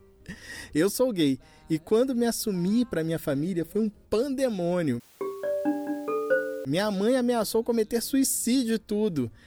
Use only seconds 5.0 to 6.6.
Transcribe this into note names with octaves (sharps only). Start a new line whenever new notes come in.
G4
D5
D4
D4
A4
C5